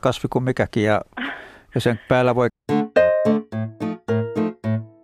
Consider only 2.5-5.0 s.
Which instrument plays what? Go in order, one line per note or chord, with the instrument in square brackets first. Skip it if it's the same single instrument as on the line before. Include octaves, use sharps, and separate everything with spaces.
[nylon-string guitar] D3 A3
[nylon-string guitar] F2 [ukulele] C5 D#5
[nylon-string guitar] D3 A3
A2
F3 A3 D#4
[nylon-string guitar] A2 [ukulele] A#4
[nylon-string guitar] F3 A3 D#4
A2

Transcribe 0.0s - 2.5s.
kasvi kuin mikäkin ja, ja sen päällä voi